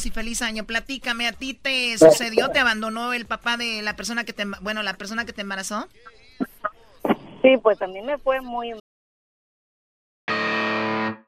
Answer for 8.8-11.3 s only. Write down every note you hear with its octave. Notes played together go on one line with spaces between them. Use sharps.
A2 D#5